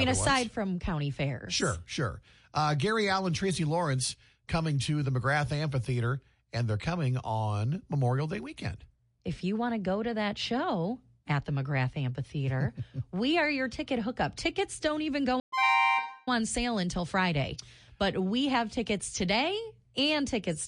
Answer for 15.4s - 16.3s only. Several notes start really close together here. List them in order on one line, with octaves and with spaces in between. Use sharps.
C6 G5 A#5